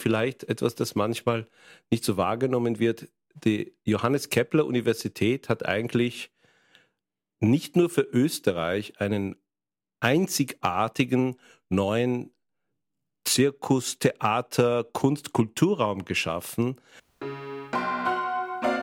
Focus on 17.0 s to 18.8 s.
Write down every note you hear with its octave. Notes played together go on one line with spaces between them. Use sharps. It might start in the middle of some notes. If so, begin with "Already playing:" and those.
C#3
B1 G5 C6
F#4 F#5 C6 F6 F#6
A#3 C4 F#4 D5 F5